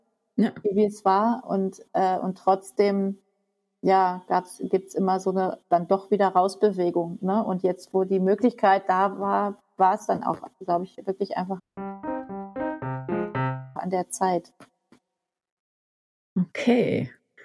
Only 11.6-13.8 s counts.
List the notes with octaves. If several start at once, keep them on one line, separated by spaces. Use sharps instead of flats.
G3
C4 D#4
G3
C4 D#4
C3
F3 G#3
C3